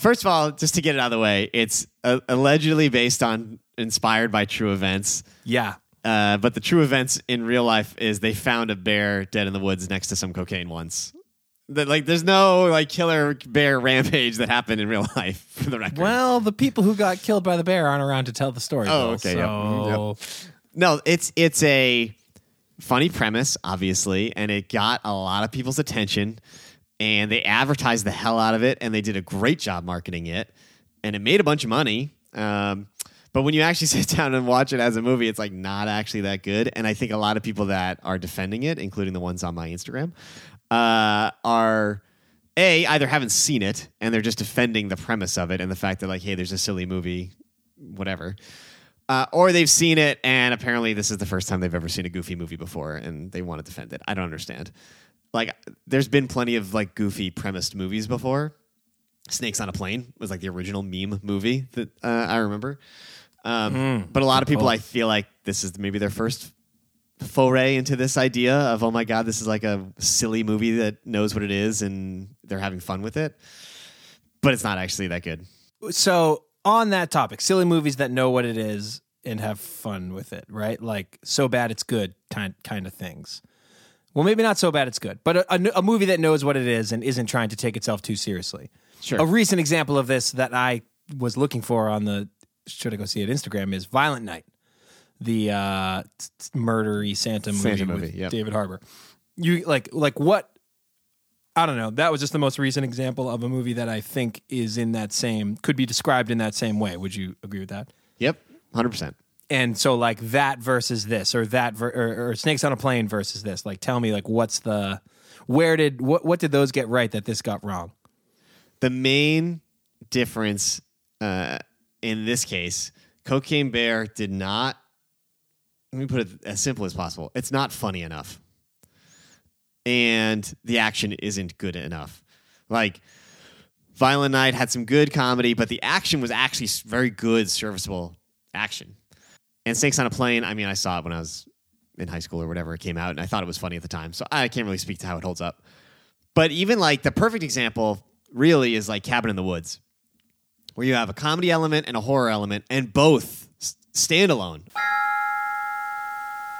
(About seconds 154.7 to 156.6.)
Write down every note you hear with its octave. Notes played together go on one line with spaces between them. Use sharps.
G#5 E6 F6 G#6 A#6 C7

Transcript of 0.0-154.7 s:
first of all, just to get it out of the way, it's uh, allegedly based on, inspired by true events. Yeah. Uh, but the true events in real life is they found a bear dead in the woods next to some cocaine once. That like, there's no like killer bear rampage that happened in real life for the record. Well, the people who got killed by the bear aren't around to tell the story. Oh, Bill, okay, yep. So No, it's it's a funny premise, obviously, and it got a lot of people's attention, and they advertised the hell out of it, and they did a great job marketing it, and it made a bunch of money. Um, but when you actually sit down and watch it as a movie, it's like not actually that good. And I think a lot of people that are defending it, including the ones on my Instagram, uh, are a either haven't seen it and they're just defending the premise of it and the fact that like, hey, there's a silly movie, whatever. Uh, or they've seen it and apparently this is the first time they've ever seen a goofy movie before and they want to defend it. I don't understand. Like, there's been plenty of like goofy premised movies before. Snakes on a Plane was like the original meme movie that uh, I remember. Um, but a lot of people, I feel like this is maybe their first foray into this idea of oh my god, this is like a silly movie that knows what it is and they're having fun with it. But it's not actually that good. so on that topic, silly movies that know what it is and have fun with it, right? Like so bad it's good kind kind of things. Well, maybe not so bad it's good, but a, a, a movie that knows what it is and isn't trying to take itself too seriously. Sure. A recent example of this that I was looking for on the should I go see it Instagram is Violent Night, the uh, murdery Santa movie, Santa with yep. David Harbour. You like like what? I don't know. That was just the most recent example of a movie that I think is in that same could be described in that same way. Would you agree with that? Yep, hundred percent. And so like that versus this, or that ver- or, or Snakes on a Plane versus this. Like, tell me like what's the where did what what did those get right that this got wrong? The main difference uh, in this case, Cocaine Bear did not. Let me put it as simple as possible. It's not funny enough, and the action isn't good enough. Like Violent Night had some good comedy, but the action was actually very good, serviceable action. And Snakes on a Plane, I mean, I saw it when I was in high school or whatever it came out, and I thought it was funny at the time. So I can't really speak to how it holds up. But even like the perfect example really is like Cabin in the Woods. where you have a comedy element and a horror element, and both standalone